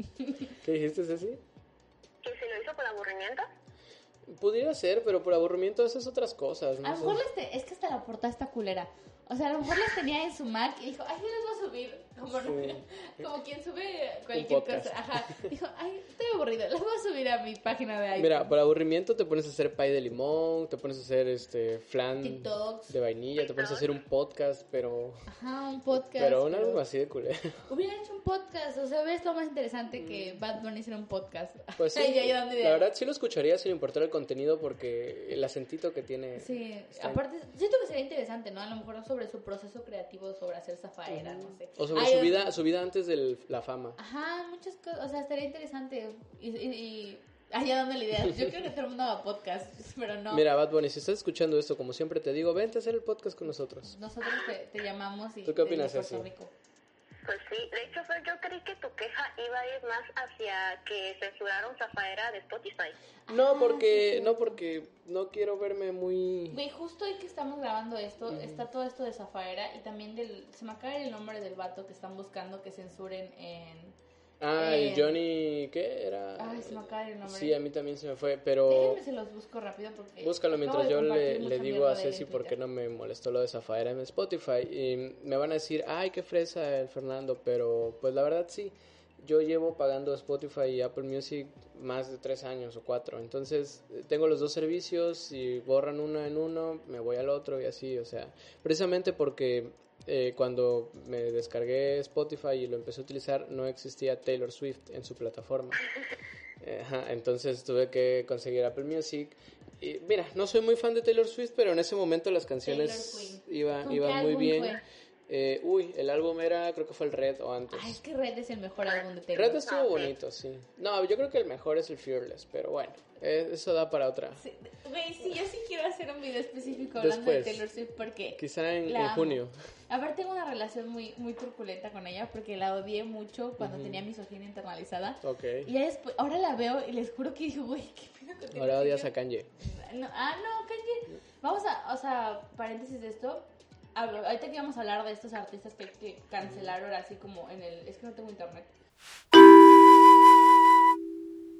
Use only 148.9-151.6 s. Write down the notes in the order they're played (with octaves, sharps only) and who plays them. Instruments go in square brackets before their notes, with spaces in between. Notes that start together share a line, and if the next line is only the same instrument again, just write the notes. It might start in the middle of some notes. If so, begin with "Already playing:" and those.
[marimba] E4 G4 [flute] B5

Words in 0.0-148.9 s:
¿Qué dijiste, Ceci? ¿Que se lo hizo por aburrimiento? Pudiera ser, pero por aburrimiento esas otras cosas. A No lo sé. mejor las te- es que hasta la portada está culera. O sea, a lo mejor las tenía en su Mac y dijo, ay, yo las voy a subir. Como, Sí. como quien sube cualquier cosa. Ajá. Dijo, ay, estoy aburrido, las voy a subir a mi página de iTunes. Mira, por aburrimiento te pones a hacer pay de limón, te pones a hacer este flan TikToks. de vainilla, te pones a hacer un podcast, pero Ajá, un podcast. pero pero- álbum así de culero. Hubiera hecho un podcast, o sea, ves lo más interesante que Bad Bunny hiciera un podcast. Mm. Pues sí, Ay, la verdad sí lo escucharía sin importar el contenido porque el acentito que tiene. Sí, aparte, siento que sería interesante, ¿no? A lo mejor sobre su proceso creativo, sobre hacer zafaera, no sé. O sobre Ay, su vida, su vida antes de la fama. Ajá, muchas cosas, o sea, estaría interesante. Y, y, y- ah, ya dándole ideas. Yo creo que todo el mundo haga podcast, pero no. Mira, Bad Bunny, si estás escuchando esto, como siempre te digo, vente a hacer el podcast con nosotros. Nosotros te, te llamamos y ¿Tú qué opinas, Ceci? Rico. Pues sí, de hecho Fer, yo creí que tu queja iba a ir más hacia que censuraron Zafaera de Spotify. No, Ah, porque sí, sí. no porque no quiero verme muy Güey, justo hoy que estamos grabando esto, está todo esto de Zafaera y también del... Se me acaba el nombre del vato que están buscando que censuren en... Ah, Eh, el Johnny, ¿qué era? Ay, se me acaba el nombre. Sí, a mí también se me fue, pero Déjenme se los busco rápido porque... búscalo mientras yo le, le digo a Ceci por qué no me molestó lo de Zafaera en Spotify. Y me van a decir, ay, qué fresa el Fernando, pero pues la verdad sí. Yo llevo pagando Spotify y Apple Music más de tres años o cuatro. Entonces eh, tengo los dos servicios y borran uno en uno, me voy al otro y así. O sea, precisamente porque eh, cuando me descargué Spotify y lo empecé a utilizar no existía Taylor Swift en su plataforma. Eh, Ajá, entonces tuve que conseguir Apple Music. Y mira, no soy muy fan de Taylor Swift, pero en ese momento las canciones Taylor Queen. iba, ¿Con iban qué muy bien. fue? Eh, uy, el álbum era, creo que fue el Red o antes. Ay, es que Red es el mejor álbum de Taylor. Red estuvo bonito, sí. No, yo creo que el mejor es el Fearless, pero bueno, eh, eso da para otra. Sí, Güey, sí, yo sí quiero hacer un video específico hablando Después. de Taylor Swift porque... Quizá en, la en junio. Aparte tengo una relación muy, muy turbulenta con ella porque la odié mucho cuando tenía misoginia internalizada. Ok. Y ya después, ahora la veo y les juro que digo, güey, qué pedo con Ahora odias Swift?". a Kanye. No, ah, no, Kanye. Vamos a, o sea, paréntesis de esto. Ahorita que íbamos a hablar de estos artistas que, que cancelaron así como en el... Es que no tengo internet.